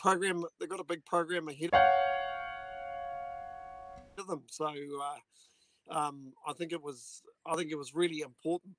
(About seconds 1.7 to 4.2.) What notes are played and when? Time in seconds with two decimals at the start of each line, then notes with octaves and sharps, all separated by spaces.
1.73 C#5 F5 F#5 G6